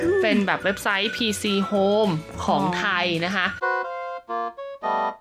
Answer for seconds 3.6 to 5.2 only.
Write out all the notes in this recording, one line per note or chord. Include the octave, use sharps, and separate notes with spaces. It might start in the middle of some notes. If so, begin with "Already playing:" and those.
F#4 B4 C5
C5 F5
A#3 F4
C#5
G3 A3 B3 D#5